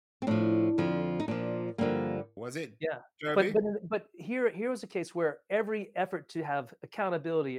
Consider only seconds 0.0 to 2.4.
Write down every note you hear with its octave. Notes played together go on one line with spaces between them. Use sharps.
C4
A2 F3 D4
F2 D3 F3
D#4
A#2 F3 D4
G2 D3 F3 A#3